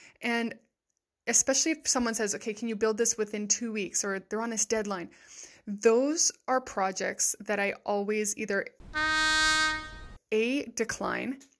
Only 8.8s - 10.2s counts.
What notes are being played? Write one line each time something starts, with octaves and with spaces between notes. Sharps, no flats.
D#4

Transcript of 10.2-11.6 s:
A, decline